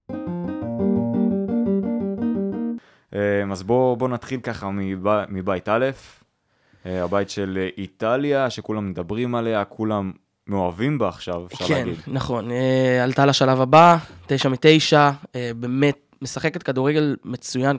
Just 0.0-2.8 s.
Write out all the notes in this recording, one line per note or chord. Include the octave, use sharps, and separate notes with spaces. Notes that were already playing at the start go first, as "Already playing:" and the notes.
C4 D#4
F3
C4 D#4
A#2
G3 A#3 D4
A#2
G3 A#3 D4
G3
A#3 D4
G3
A#3 D4
G3
A#3 D#4
G3
A#3 D#4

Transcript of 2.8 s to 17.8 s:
אז בואו בוא נתחיל ככה מב, מבית א', אה, הבית של אה, איטליה, שכולם מדברים עליה, כולם מאוהבים בה עכשיו, אפשר כן, להגיד. נכון. אה, עלתה לשלב הבא, תשע מתשע, אה, באמת משחקת כדורגל מצוין,